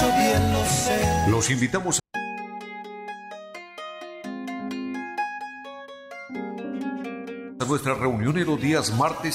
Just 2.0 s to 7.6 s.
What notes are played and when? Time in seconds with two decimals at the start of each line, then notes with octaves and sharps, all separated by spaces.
2.14 G3 A#3 G#5
2.38 G#4
2.61 G#4
2.84 G#4
3.08 G#5
3.31 D#5
3.55 F4
3.78 D#5
4.01 F4
4.24 G#3 C4 F4
4.48 F4
4.59 G#3 C4
4.71 F4
4.94 G#5
5.18 G#5
5.41 G#5
5.65 C#5
5.88 C#5
6.11 F5
6.29 C4
6.34 G3 A#3 G#4
6.58 A#3
6.64 C#4
6.70 G#3 C4
6.81 C#4
7.04 A#3
7.27 A#3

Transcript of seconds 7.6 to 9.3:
a nuestra reunión en los días martes